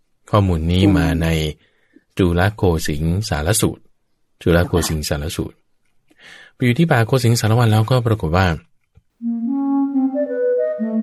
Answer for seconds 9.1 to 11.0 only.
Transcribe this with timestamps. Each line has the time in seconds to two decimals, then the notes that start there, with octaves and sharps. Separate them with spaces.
9.22 A#3
9.46 C#4
9.93 C4
10.14 D5
10.28 B4
10.57 D#5
10.79 A3